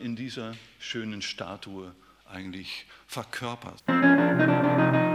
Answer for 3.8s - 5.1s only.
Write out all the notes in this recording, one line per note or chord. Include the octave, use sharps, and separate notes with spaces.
F3 C4
F3 C#4
F3 D4
C3
D#4
F3 D4
C3 D4
F3 D#4
F3 D#4